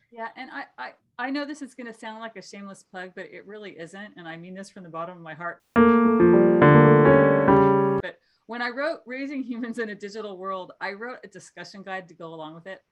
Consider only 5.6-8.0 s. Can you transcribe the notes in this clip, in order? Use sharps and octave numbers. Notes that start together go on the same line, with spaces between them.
A3 A#3
A3
F3
G3
D3 A3
A#3
A3
G3 C#4
C#3 G3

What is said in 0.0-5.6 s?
Yeah, and I, I, I know this is going to sound like a shameless plug, but it really isn't. And I mean this from the bottom of my heart.